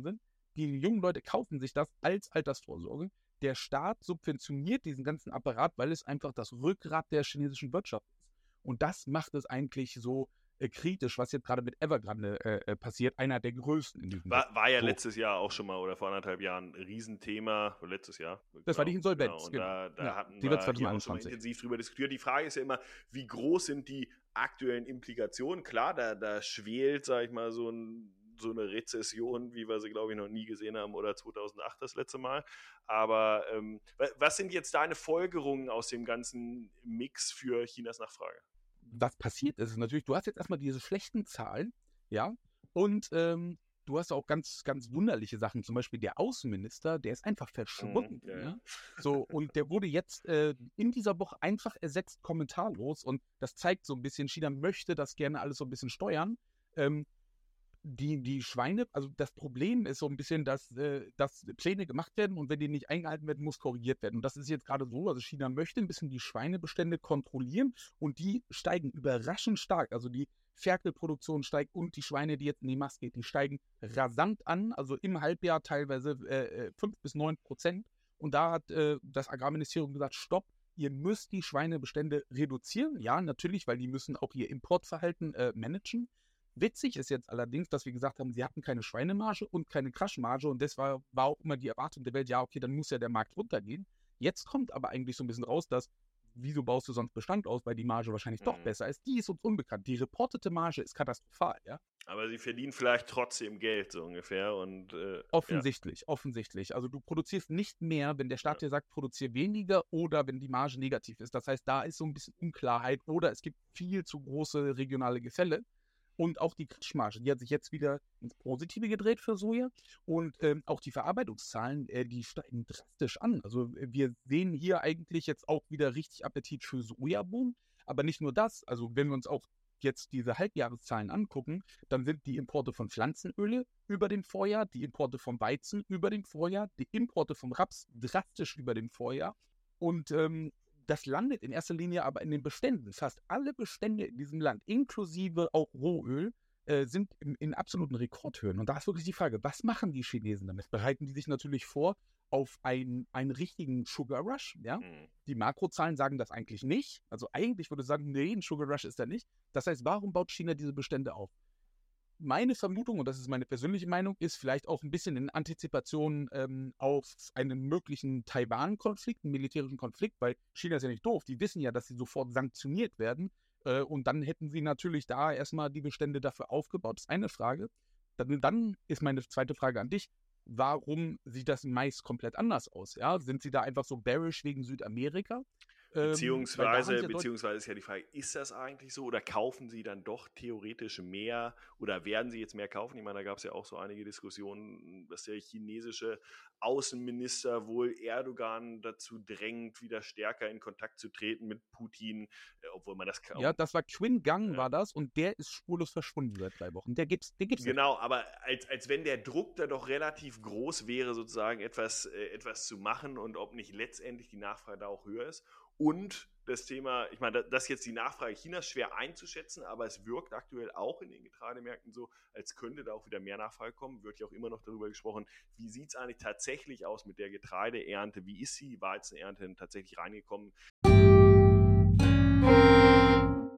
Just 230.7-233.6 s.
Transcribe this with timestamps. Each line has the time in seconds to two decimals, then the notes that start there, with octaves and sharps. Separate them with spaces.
230.84 D#1 A1 G2 C3 G4
231.99 A#2 C#4
232.44 C4 A#4